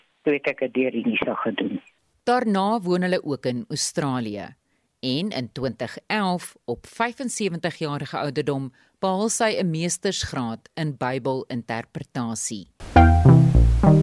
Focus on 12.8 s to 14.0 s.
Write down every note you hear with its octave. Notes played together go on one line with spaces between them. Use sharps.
E2 F5 G5
C3 E3
A#1
D#3 G3